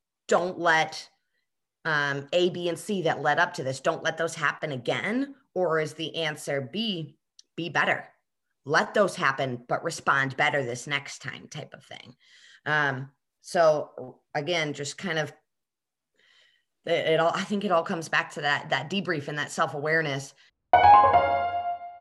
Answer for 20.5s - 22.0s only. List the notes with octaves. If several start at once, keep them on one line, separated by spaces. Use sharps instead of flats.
F#5
G#5
C6
C#5
F5